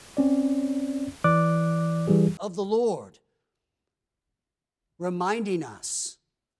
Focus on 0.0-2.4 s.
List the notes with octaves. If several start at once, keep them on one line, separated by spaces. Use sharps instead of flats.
C4 C#4 D5
E3 D5 D6 F#6
E3 G3 G4 G#4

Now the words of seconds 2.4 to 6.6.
of the Lord, reminding us